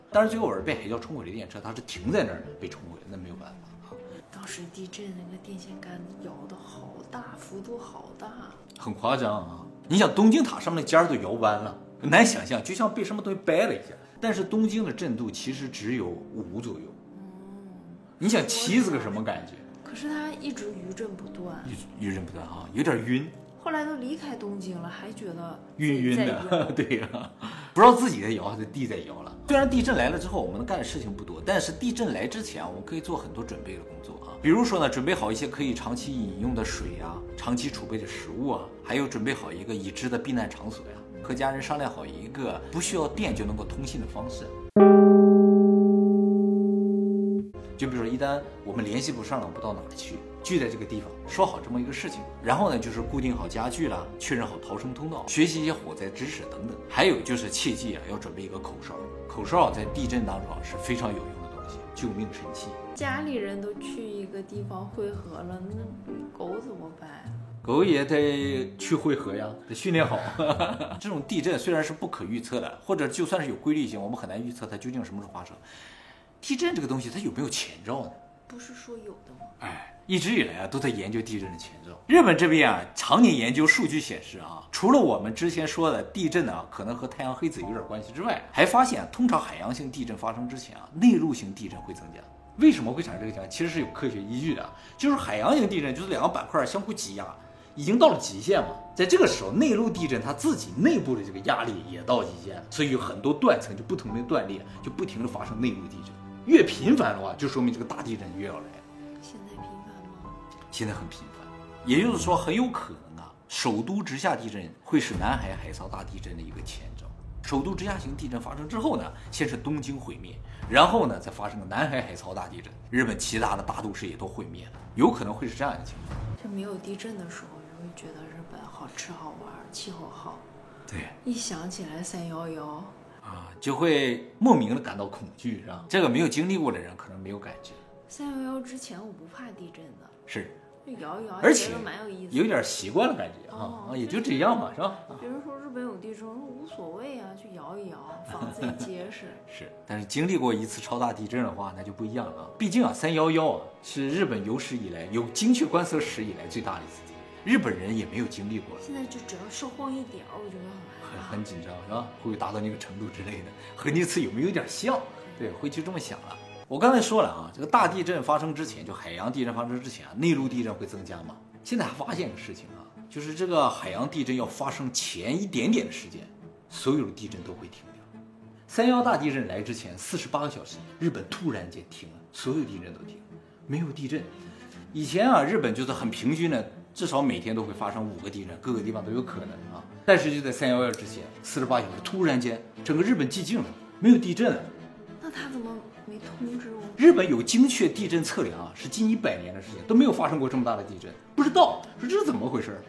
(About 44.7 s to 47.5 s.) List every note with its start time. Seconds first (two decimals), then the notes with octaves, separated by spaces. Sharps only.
44.76 G#3 G4